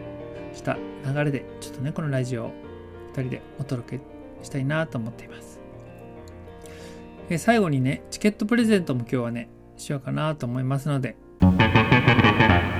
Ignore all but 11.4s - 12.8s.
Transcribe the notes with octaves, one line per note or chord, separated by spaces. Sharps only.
F#2
A2
A2
B2
A#2
G2
G#2
A2
F2